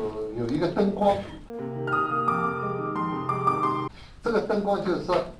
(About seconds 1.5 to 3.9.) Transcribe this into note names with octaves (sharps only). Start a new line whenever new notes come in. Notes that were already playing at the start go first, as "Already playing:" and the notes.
Already playing: A#3
C3
D#3
F6
C3 D#6
A#3
F2 D6
C3
G#3
D#3
F2 C6
C3
G#3 D6
D#3 D6
C3 C6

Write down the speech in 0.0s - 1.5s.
有一个灯光，